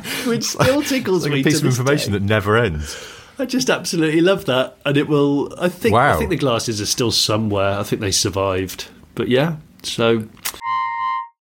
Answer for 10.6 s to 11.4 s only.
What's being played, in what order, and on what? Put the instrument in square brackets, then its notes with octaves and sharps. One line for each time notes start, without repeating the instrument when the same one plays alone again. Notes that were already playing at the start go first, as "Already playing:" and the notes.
[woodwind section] A#5 C6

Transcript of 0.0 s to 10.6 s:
which still tickles Like me. a piece to of this information day. that never ends. I just absolutely love that, and it will. I think. Wow. I think the glasses are still somewhere. I think they survived, but yeah. So